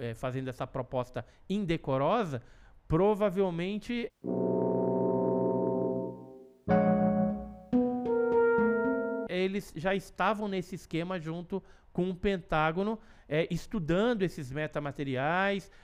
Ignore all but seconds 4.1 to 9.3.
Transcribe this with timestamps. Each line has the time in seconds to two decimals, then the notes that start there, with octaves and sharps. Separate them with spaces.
4.25 B1 C3
6.67 A#1 G#3 C#5 F#5
7.73 B3
8.06 A#4
8.32 A#4
8.58 A3
8.85 C4